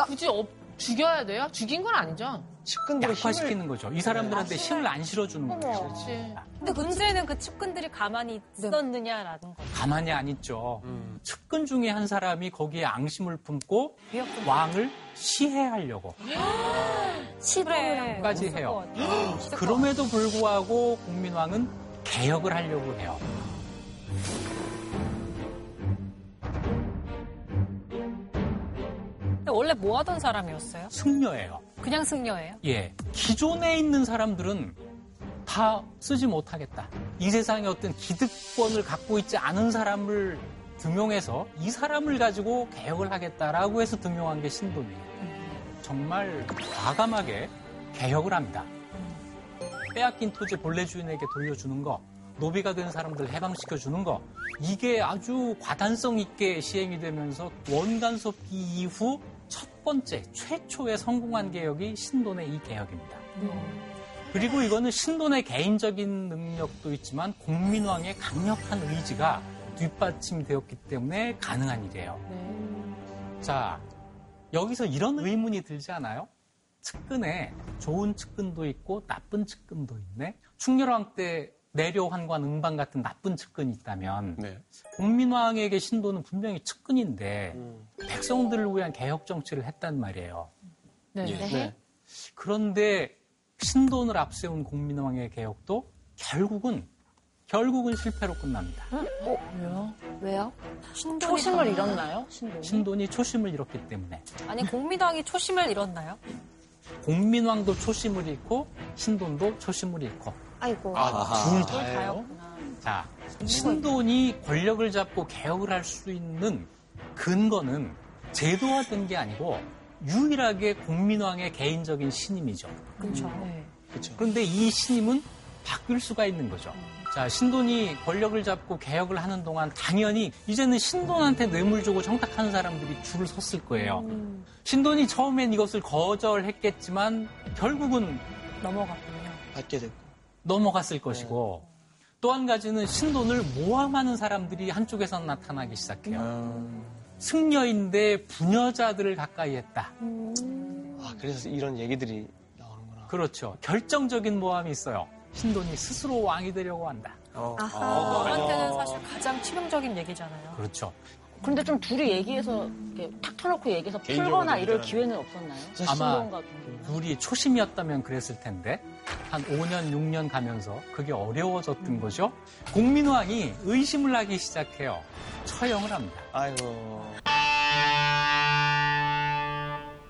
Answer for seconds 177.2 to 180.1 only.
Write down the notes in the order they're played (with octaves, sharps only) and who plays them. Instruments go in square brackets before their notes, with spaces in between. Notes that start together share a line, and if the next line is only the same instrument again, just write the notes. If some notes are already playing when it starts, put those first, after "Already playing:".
[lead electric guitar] D4 A4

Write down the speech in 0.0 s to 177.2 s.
굳이 업, 죽여야 돼요? 죽인 건 아니죠? 측근들의 힘을 약화시키는 거죠. 이 사람들한테 힘을 안 실어주는 거죠. 그렇지. 근데 문제는 그 측근들이 가만히 있었느냐라는 거. 가만히 안 있죠. 측근 중에 한 사람이 거기에 앙심을 품고 왕을 시해하려고 그래. 까지 해요. 그럼에도 불구하고 공민왕은 개혁을 하려고 해요. 원래 뭐 하던 사람이었어요? 승려예요. 그냥 승려예요? 예. 기존에 있는 사람들은 다 쓰지 못하겠다. 이 세상에 어떤 기득권을 갖고 있지 않은 사람을 등용해서 이 사람을 가지고 개혁을 하겠다라고 해서 등용한 게 신돈이에요. 정말 과감하게 개혁을 합니다. 빼앗긴 토지 본래 주인에게 돌려주는 거, 노비가 된 사람들 해방시켜주는 거, 이게 아주 과단성 있게 시행이 되면서 원간섭기 이후 첫 번째, 최초의 성공한 개혁이 신돈의 이 개혁입니다. 그리고 이거는 신돈의 개인적인 능력도 있지만 공민왕의 강력한 의지가 뒷받침되었기 때문에 가능한 일이에요. 자, 여기서 이런 의문이 들지 않아요? 측근에 좋은 측근도 있고 나쁜 측근도 있네. 충렬왕 때 내려 환관 응방 같은 나쁜 측근이 있다면 네. 공민왕에게 신도는 분명히 측근인데 백성들을 위한 개혁 정치를 했단 말이에요. 네. 예. 네. 그런데 신돈을 앞세운 공민왕의 개혁도 결국은 결국은 실패로 끝납니다. 왜요? 왜요? 초심을 잃었나요? 신동이? 신돈이 초심을 잃었기 때문에 아니 공민당이 초심을 잃었나요? 공민왕도 초심을 잃고 신돈도 초심을 잃고 아이고. 아, 둘 다예요? 다였구나. 자 신돈이 권력을 잡고 개혁을 할수 있는 근거는 제도화된 게 아니고 유일하게 공민왕의 개인적인 신임이죠. 그렇죠. 네. 그렇죠. 그런데 이 신임은 바뀔 수가 있는 거죠. 자, 신돈이 권력을 잡고 개혁을 하는 동안 당연히 이제는 신돈한테 뇌물 주고 청탁하는 사람들이 줄을 섰을 거예요. 신돈이 처음엔 이것을 거절했겠지만 결국은 넘어갔군요. 받게 됐고. 넘어갔을 것이고 또한 가지는 신돈을 모함하는 사람들이 한쪽에서 나타나기 시작해요. 승려인데 부녀자들을 가까이 했다. 아, 그래서 이런 얘기들이 그렇죠. 결정적인 모함이 있어요. 신돈이 스스로 왕이 되려고 한다. 아하. 저한테는 사실 가장 치명적인 얘기잖아요. 그렇죠. 근데 좀 둘이 얘기해서 이렇게 탁 터놓고 얘기해서 풀거나 이럴 기회는 없었나요? 아마. 둘이 초심이었다면 그랬을 텐데 한 5년, 6년 가면서 그게 어려워졌던 거죠. 공민왕이 의심을 하기 시작해요. 처형을 합니다. 아이고.